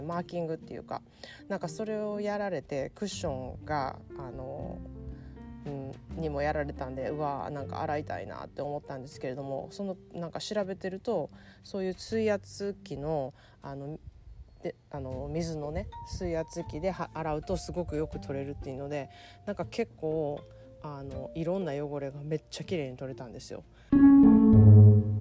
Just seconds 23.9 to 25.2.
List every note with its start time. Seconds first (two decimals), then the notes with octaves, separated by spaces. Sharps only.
23.92 C#4
24.23 A3
24.53 G#2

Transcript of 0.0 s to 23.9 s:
マーキングっていうか。なんかそれをやられてクッションがあの、うん、にもやられたんでうわなんか洗いたいなって思ったんですけれどもそのなんか調べてるとそういう水圧器のあのであの水のね水圧器で洗うとすごくよく取れるっていうのでなんか結構あのいろんな汚れがめっちゃ綺麗に取れたんですよ。